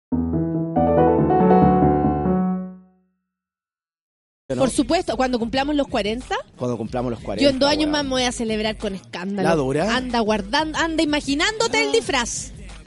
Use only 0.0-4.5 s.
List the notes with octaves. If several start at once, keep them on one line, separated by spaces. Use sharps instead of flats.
E2
E3
E3
E2 D5 F#5
A4 D5
E3 F#4 B4
A4
D2 A4
F#4
F#3 A4
F#4 B4
D2
D2
D2
F#3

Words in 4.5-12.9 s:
¿no? Por supuesto, cuando cumplamos los 40, Cuando cumplamos los 40. yo en dos años weón. más me voy a celebrar con escándalo. ¿La dura? Anda guardando, anda imaginándote el disfraz.